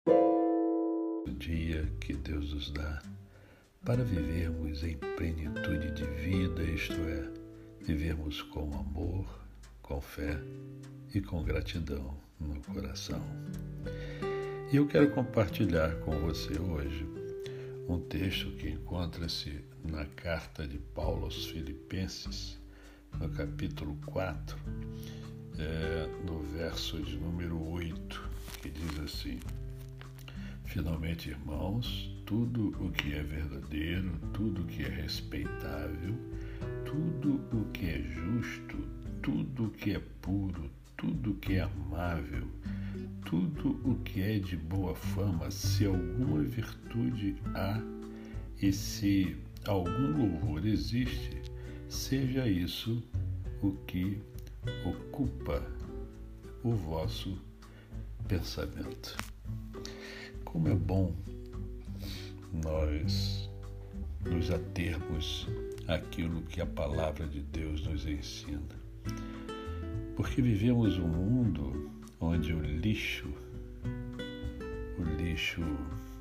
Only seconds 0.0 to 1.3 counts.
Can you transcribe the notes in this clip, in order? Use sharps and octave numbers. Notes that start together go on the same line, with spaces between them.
E4 A4 B4 C5 D5 F5